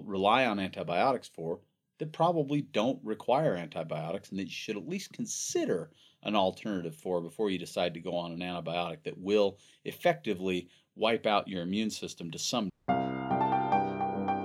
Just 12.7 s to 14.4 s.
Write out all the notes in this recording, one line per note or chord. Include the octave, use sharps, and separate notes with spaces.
C2 F5
C2 G5
A5
G5
G2 G5
G5
G2
G5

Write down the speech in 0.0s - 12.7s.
rely on antibiotics for that probably don't require antibiotics and that you should at least consider an alternative for before you decide to go on an antibiotic that will effectively wipe out your immune system to some